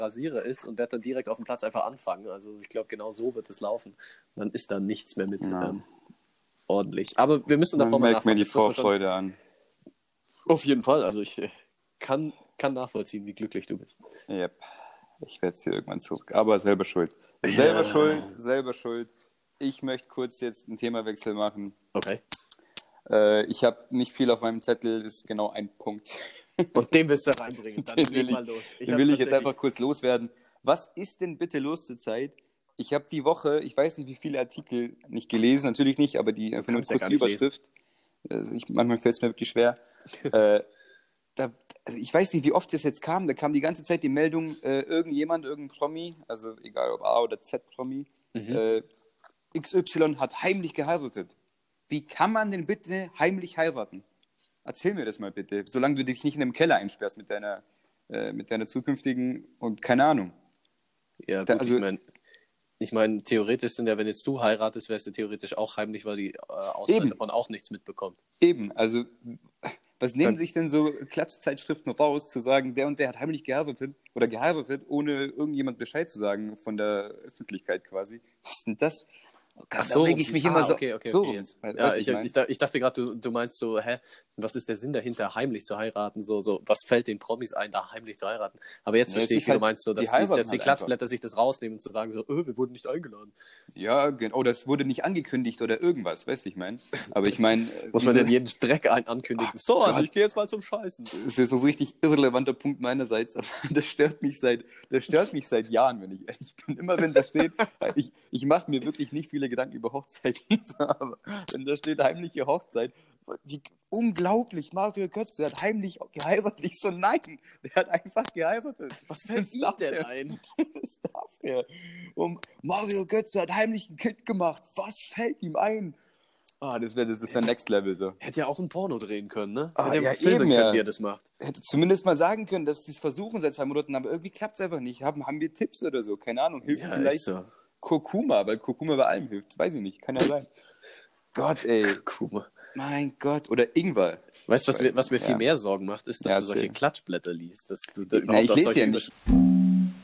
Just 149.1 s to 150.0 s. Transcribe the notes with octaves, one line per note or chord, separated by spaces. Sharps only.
F#3 C4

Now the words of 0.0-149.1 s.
Rasierer ist und werde dann direkt auf dem Platz einfach anfangen. Also ich glaube, genau so wird es laufen. Dann ist da nichts mehr mit ähm, ordentlich. Aber wir müssen Man davor mal merkt mir die Vorfreude an. Auf jeden Fall. Also ich äh, kann, kann nachvollziehen, wie glücklich du bist. Yep. Ich werde es dir irgendwann zurück. Aber selber schuld. Selber Ja. schuld, selber schuld. Ich möchte kurz jetzt einen Themawechsel machen. Okay. Äh, ich habe nicht viel auf meinem Zettel, das ist genau ein Punkt. Und den willst du reinbringen. Dann Den will ich, mal los. den hab will ich jetzt einfach kurz loswerden. Was ist denn bitte los zur Zeit? Ich habe die Woche, ich weiß nicht, wie viele Artikel nicht gelesen, natürlich nicht, aber die ja kurz die. Überschrift. Also ich, manchmal fällt es mir wirklich schwer. äh, da, also ich weiß nicht, wie oft das jetzt kam. Da kam die ganze Zeit die Meldung, äh, irgendjemand, irgendein Promi, also egal ob A oder Z-Promi, Mhm. äh, XY hat heimlich geheiratet. Wie kann man denn bitte heimlich heiraten? Erzähl mir das mal bitte, solange du dich nicht in einem Keller einsperrst mit deiner, äh, mit deiner zukünftigen und keine Ahnung. Ja, gut, Da- also- ich meine, ich mein, theoretisch sind ja, wenn jetzt du heiratest, wärst du theoretisch auch heimlich, weil die äh, Eben. davon auch nichts mitbekommt. Eben, also was nehmen Dann- sich denn so Klatschzeitschriften raus, zu sagen, der und der hat heimlich geheiratet oder geheiratet, ohne irgendjemand Bescheid zu sagen von der Öffentlichkeit quasi? Was ist denn das? Oh Gott, da reg ich mich ah, immer so, okay, okay, so okay, jetzt. Ja, du, ich, ich ich, da- ich dachte gerade, du, du meinst so, hä, was ist der Sinn dahinter, heimlich zu heiraten? So, so, was fällt den Promis ein, da heimlich zu heiraten? Aber jetzt Ja, verstehe ich, wie du halt- meinst, so, dass die, dass die halt Klatschblätter sich das rausnehmen und zu sagen, so, öh, wir wurden nicht eingeladen. Ja, genau. Oh, das wurde nicht angekündigt oder irgendwas, weißt du, wie ich meine? Aber ich meine, Muss man denn jeden Dreck ein ankündigen? Ach so, also Gott. ich gehe jetzt mal zum Scheißen. Das ist jetzt ein so richtig irrelevanter Punkt meinerseits, aber das stört mich seit, das stört mich seit Jahren, wenn ich ehrlich bin. Immer wenn da steht, ich, ich mache mir wirklich nicht viele Gedanken über Hochzeiten, aber wenn da steht heimliche Hochzeit, wie unglaublich, Mario Götze hat heimlich geheiratet. Ich so, nein, der hat einfach geheiratet. Was fällt ihm darf denn er. ein? Das darf er. Und Mario Götze hat heimlich ein Kind gemacht. Was fällt ihm ein? Ah, das wäre das, das wär Next Level so. Hätte ja auch ein Porno drehen können, ne? Ah, Hätte ja, filmen eben, können, ja. wie er das macht. hätte zumindest mal sagen können, dass sie es versuchen seit zwei Monaten, aber irgendwie klappt es einfach nicht. Haben, haben wir Tipps oder so? Keine Ahnung. Hilft Ja, vielleicht echt so. Kurkuma, weil Kurkuma bei allem hilft. Weiß ich nicht. Kann ja sein. Gott, ey. Mal. Mein Gott. Oder Ingwer. Weißt du, was mir, was mir Ja. viel mehr Sorgen macht, ist, dass Ja, du solche. Klatschblätter liest, dass du da Na, überhaupt ich lese ja nicht.